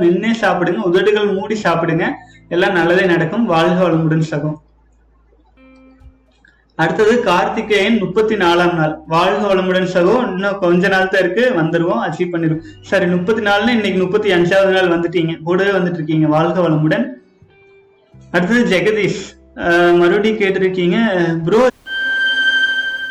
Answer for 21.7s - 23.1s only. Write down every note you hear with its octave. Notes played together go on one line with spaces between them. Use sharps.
G6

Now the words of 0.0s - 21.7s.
மென்னே சாப்பிடுங்க. உதடுகள் மூடி சாப்பிடுங்க. எல்லாம் நல்லதே நடக்கும். வாழ்க வளமுடன் சகம். அடுத்தது கார்த்திகேயன் முப்பத்தி நாலாம் நாள். வாழ்க வளமுடன் சகோ இன்னும் கொஞ்ச நாள் தான் இருக்கு. வந்துருவோம். அச்சீவ் பண்ணிடுவோம் சரி முப்பத்தி நாலுன்னு இன்னைக்கு முப்பத்தி அஞ்சாவது நாள் வந்துட்டீங்க. கூடவே வந்துட்டு இருக்கீங்க. வாழ்க வளமுடன். அடுத்தது ஜெகதீஷ். மறுபடியும் கேட்டிருக்கீங்க ப்ரோ